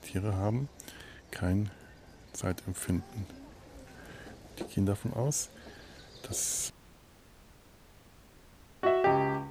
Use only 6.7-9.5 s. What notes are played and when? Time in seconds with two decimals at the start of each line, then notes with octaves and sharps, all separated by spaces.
8.83 F#4 E5
9.04 C#2 G4